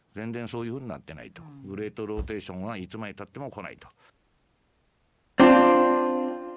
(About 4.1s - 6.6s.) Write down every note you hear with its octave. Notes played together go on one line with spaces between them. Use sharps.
C4 D4 F4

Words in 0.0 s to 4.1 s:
全然そういうふうになってないと、グレートローテーションはいつまでたっても来ないと、